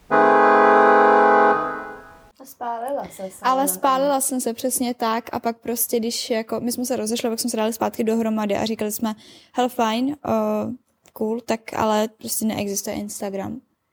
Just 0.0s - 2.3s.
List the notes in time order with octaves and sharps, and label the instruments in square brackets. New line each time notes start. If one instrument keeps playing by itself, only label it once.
[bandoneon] D#3 A3 C4 G#4 B4